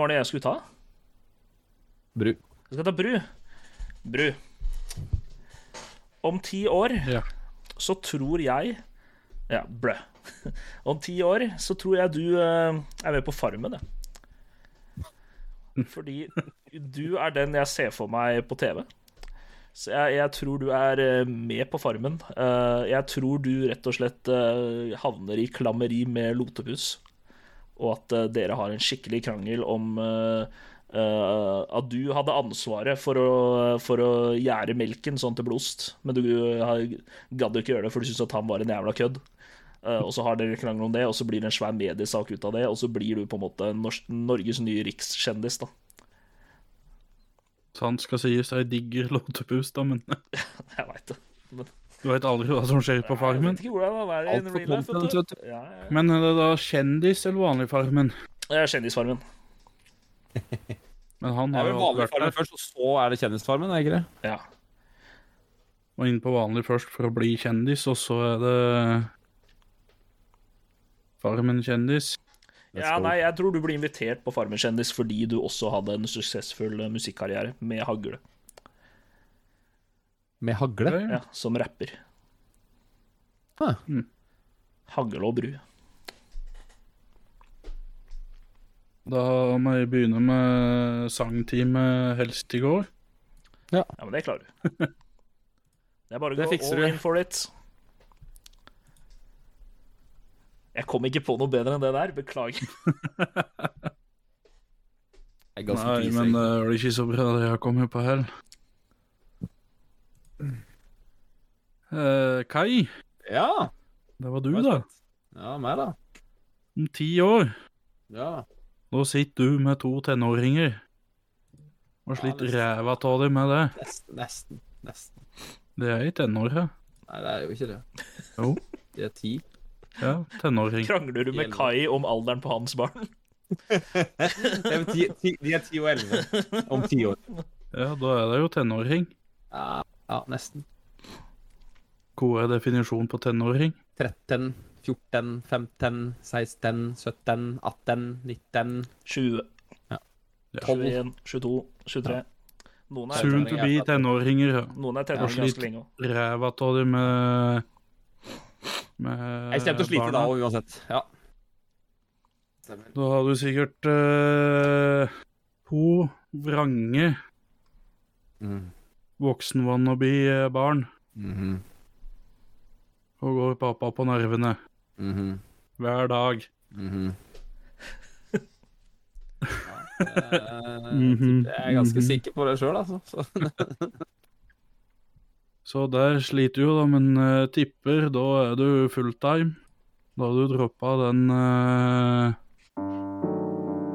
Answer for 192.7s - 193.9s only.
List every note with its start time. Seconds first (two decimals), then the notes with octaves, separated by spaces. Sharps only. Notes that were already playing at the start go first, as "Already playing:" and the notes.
192.77 G2
193.22 D#3 F#3 A3 D#4
193.67 G2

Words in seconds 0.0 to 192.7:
var det jeg skulle ta? Bru. Jeg skal ta Bru. Bru. Om ti år Ja. så tror jeg Ja, blø. Om ti år så tror jeg du eh, er med på Farmen, jeg. Fordi du er den jeg ser for meg på TV. Så jeg, jeg tror du er eh, med på Farmen. Eh, jeg tror du rett og slett havner i klammeri med Lotepus. Og at dere har en skikkelig krangel om eh, eh, at du hadde ansvaret for å, for å gjære melken sånn til blost, men du har- gadd ikke gjøre det, for du syntes at han var en jævla kødd. Uh, og så har dere krangel om det, og så blir det en svær mediesak ut av det, og så blir du på en måte Nors Norges nye rikskjendis, da. Sant skal sies, jeg digger låtepus, da, men Jeg veit det. du veit aldri hva som skjer på Jeg Farmen. vet ikke er Alt for content, vet vet du. Ja, ja. Men er det da kjendis eller vanlig Farmen? Det er Kjendisfarmen. Men han har jo vanlig vært farmen der. først, og så er det Kjendisfarmen, er det ikke det? Ja. Og inn på vanlig først for å bli kjendis, og så er det Farmen kjendis. ja, nei, jeg tror du blir invitert på Farmen kjendis fordi du også hadde en suksessfull eh, musikkarriere med hagle. Med hagle? Ja, som rapper. Ah. Hagle og bru. Da må jeg begynne med sangteamet helst i går. Ja, men det klarer du. Det er bare å Det gå all du. in for it. Jeg kom ikke på noe bedre enn det der. Beklager. Er Nei, krise, men det er ikke så bra det jeg kommer på her. Uh, Kai, Ja, det var du, da. Ja, meg, da. Om ti år, Ja. Da sitter du med to tenåringer. Og sliter ja, ræva av dem med det. Nesten, nesten. nesten. Det er i tenåra. Nei, det er jo ikke det. Jo. De er ti. Ja, tenåring. Krangler du med Kai om alderen på hans barn? De er ti, ti, de er ti og elleve om ti år. Ja, da er det jo tenåring. Ja, ja, nesten. Hva er definisjonen på tenåring? 13, 14, 15, 16, 17, 18, 19 20, Ja. 21, 22, 23. Noen er, Soon to be tenåringer. noen er tenåringer ganske lenge òg. Ræva av dem med Med Jeg kommer til å slite da òg, uansett. Ja. Da har du sikkert uh, to vrange Mm. voksen-wannabe-barn -hmm. og går pappa på nervene Mhm. hver dag. Mhm. Ja, eh, Mhm. jeg er ganske Mhm. sikker på det sjøl, altså. Så. Så der sliter du jo, da, men uh, tipper da er du fulltime. Da har du droppa den uh,